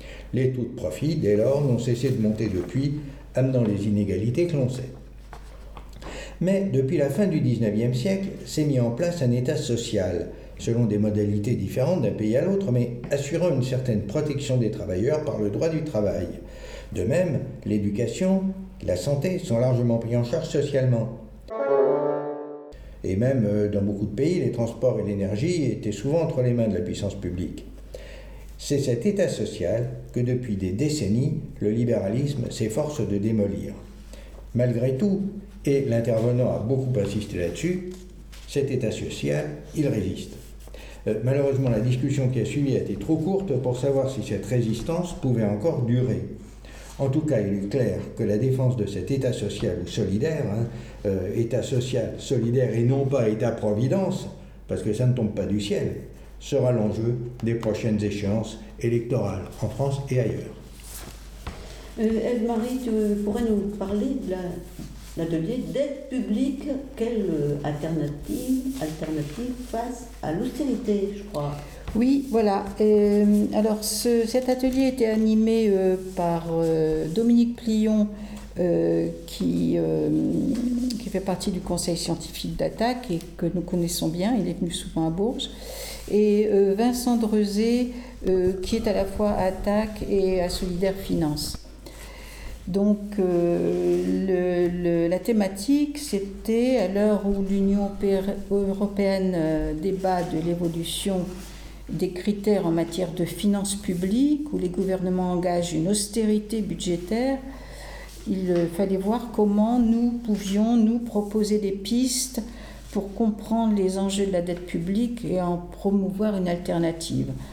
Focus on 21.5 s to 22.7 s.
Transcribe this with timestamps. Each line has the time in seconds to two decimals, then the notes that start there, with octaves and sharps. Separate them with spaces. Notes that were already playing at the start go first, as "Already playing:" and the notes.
21.51 A3
21.59 C#4
21.68 C#3
21.77 C3
21.85 D3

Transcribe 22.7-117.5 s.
Et même euh, dans beaucoup de pays, les transports et l'énergie étaient souvent entre les mains de la puissance publique. C'est cet État social que depuis des décennies, le libéralisme s'efforce de démolir. Malgré tout, et l'intervenant a beaucoup insisté là-dessus, cet état social, il résiste. Euh, malheureusement, la discussion qui a suivi a été trop courte pour savoir si cette résistance pouvait encore durer. En tout cas, il est clair que la défense de cet État social solidaire, hein, euh, État social solidaire et non pas État-providence, parce que ça ne tombe pas du ciel, sera l'enjeu des prochaines échéances électorales en France et ailleurs. Euh, tu pourrais nous parler de l'atelier d'aide publique, quelle euh, alternative, alternative face à l'austérité, je crois oui, voilà. Euh, alors cet atelier était animé par Dominique Plion, qui, fait partie du conseil scientifique d'attaque et que nous connaissons bien. Il est venu souvent à Bourges et euh, Vincent Drezé, euh, qui est à la fois à Attaque et à Solidaire Finance. Donc euh, la thématique, c'était à l'heure où l'Union européenne débat de l'évolution des critères en matière de finances publiques, où les gouvernements engagent une austérité budgétaire, il fallait voir comment nous pouvions nous proposer des pistes pour comprendre les enjeux de la dette publique et en promouvoir une alternative.